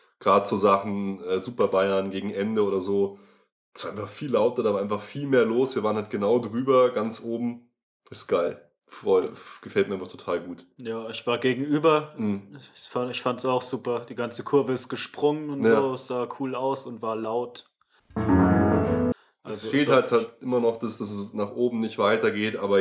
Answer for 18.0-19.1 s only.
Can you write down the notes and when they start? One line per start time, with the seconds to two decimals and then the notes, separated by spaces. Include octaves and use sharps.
18.16 A2
18.29 F#2
18.39 G#2
18.51 E3
18.61 G#3
18.72 A3
18.88 B3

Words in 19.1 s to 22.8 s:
Also es fehlt halt, halt immer noch, dass, dass es nach oben nicht weitergeht, aber